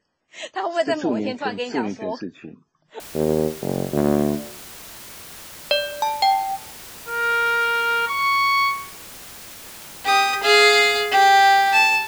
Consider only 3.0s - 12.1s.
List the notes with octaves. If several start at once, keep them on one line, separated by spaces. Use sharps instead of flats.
D#2
F#1
D2
D5
A5
G5
A#4
C#6
G4 D#6
G#4 F5
G4
A5